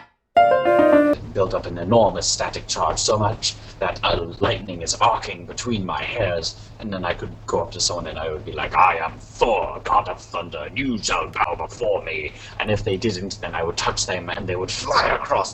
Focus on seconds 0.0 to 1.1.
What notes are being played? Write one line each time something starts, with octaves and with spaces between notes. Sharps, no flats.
D5 F5
C5
F4 D5
D#4
D4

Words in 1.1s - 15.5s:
and build up an enormous static charge so much that uh, lightning is arcing between my hairs, and then I could go up to someone and I would be like, I am Thor, god of thunder, and you shall bow before me. And if they didn't, then I would touch them and they would fly across